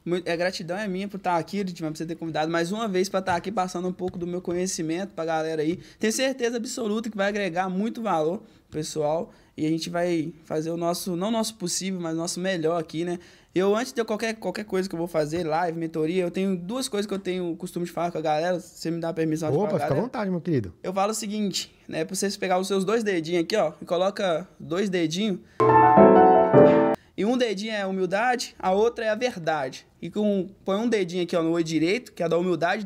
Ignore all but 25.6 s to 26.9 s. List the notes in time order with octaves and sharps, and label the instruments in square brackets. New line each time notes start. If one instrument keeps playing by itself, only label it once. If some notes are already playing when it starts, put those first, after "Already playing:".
Already playing: [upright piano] B2 E4 A4 [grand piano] C6
[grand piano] A5
F#5
[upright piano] F#3 C4 E4 A4 [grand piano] E5
[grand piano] F#5
E5
[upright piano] C3 E3 A3 [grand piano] D5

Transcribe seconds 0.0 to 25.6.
A gratidão é minha por estar aqui, Edmar, por você ter convidado mais uma vez para estar aqui passando um pouco do meu conhecimento para a galera aí. Tenho certeza absoluta que vai agregar muito valor, pessoal, e a gente vai fazer o nosso, não o nosso possível, mas o nosso melhor aqui, né? Eu, antes de qualquer, qualquer coisa que eu vou fazer, live, mentoria, eu tenho duas coisas que eu tenho o costume de falar com a galera. Você me dá permissão Opa, de falar? Opa, fica à vontade, meu querido. Eu falo o seguinte, né? Pra vocês pegar os seus dois dedinhos aqui, ó, e coloca dois dedinhos.